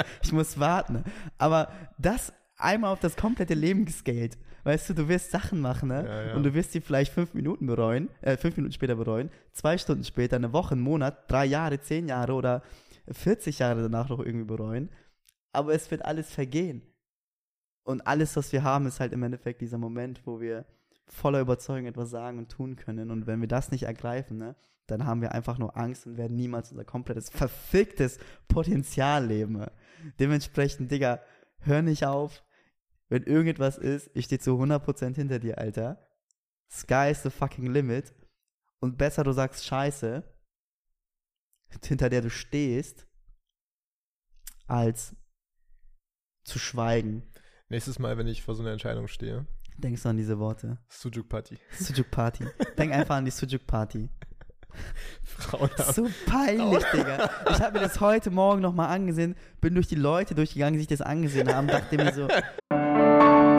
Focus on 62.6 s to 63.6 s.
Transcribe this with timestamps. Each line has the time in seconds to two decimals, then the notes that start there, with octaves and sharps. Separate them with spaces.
62.71 D3
62.95 A3 D4
63.20 D3 A5 C#6